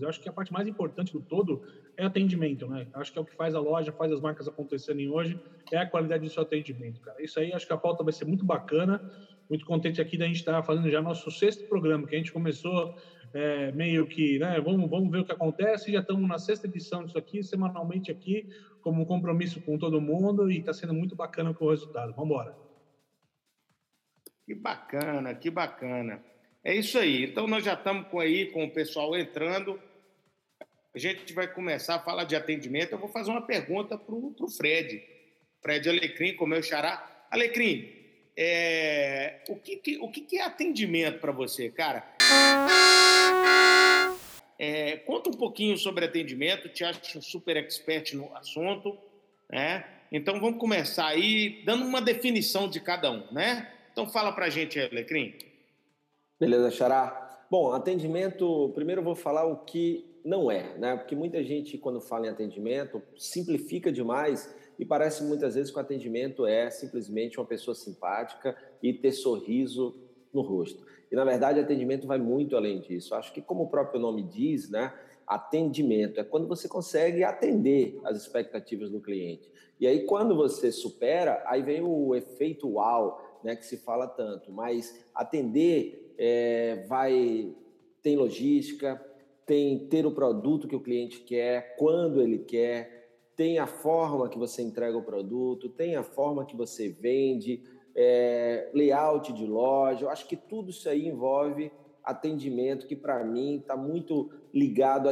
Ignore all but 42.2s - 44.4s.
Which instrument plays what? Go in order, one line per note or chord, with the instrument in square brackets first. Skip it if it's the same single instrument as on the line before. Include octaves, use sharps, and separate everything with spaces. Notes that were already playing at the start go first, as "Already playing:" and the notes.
Already playing: [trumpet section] B3 F4 G#4 D5
[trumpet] C#4
[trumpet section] D4 G#4 C#5 F5 [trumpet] F#4
[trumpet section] D4 G#4 B4 F5